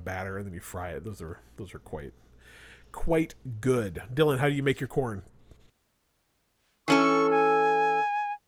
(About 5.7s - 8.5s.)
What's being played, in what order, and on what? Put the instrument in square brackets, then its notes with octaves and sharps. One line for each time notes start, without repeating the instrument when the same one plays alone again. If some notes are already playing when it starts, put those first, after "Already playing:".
[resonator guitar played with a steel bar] E3 C#4 A4 [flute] C#6
[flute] G#5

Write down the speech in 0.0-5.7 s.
batter and then you fry it. Those are those are quite quite good. Dylan, how do you make your corn?